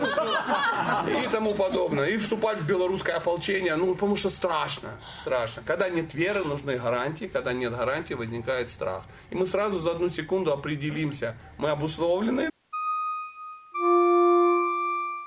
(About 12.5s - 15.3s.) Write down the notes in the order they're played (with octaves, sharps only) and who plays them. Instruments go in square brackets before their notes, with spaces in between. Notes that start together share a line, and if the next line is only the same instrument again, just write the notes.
[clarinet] D#6
[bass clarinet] F4 [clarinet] D6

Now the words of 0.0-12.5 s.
тут? И тому подобное. И вступать в белорусское ополчение, ну, потому что страшно, страшно. Когда нет веры, нужны гарантии, когда нет гарантии, возникает страх. И мы сразу за одну секунду определимся, мы обусловленные